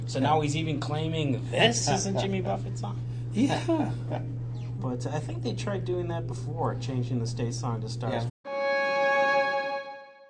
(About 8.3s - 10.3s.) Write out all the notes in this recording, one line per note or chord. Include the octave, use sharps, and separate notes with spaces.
C#5 G#5